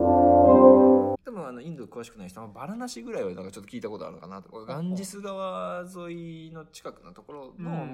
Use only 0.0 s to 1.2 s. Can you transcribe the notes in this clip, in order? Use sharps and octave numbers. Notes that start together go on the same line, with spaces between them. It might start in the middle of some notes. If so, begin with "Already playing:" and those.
Already playing: F2 F3 D4
G2 G3 C4 C5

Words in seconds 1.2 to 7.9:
多分あのインド詳しくない人はバラナシぐらいはなんかちょっと聞いたことあるのかなとガンジス川沿いの近くのところの、うん。